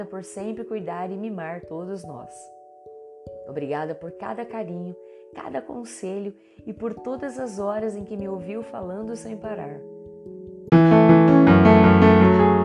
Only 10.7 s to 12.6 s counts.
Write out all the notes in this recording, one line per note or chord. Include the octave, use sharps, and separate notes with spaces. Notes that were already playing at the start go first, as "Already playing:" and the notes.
E3
A3
E3
C#4
F#2
A3
F#2
A3
F#3
G#4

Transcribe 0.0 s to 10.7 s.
por sempre cuidar e mimar todos nós. Obrigada por cada carinho, cada conselho e por todas as horas em que me ouviu falando sem parar.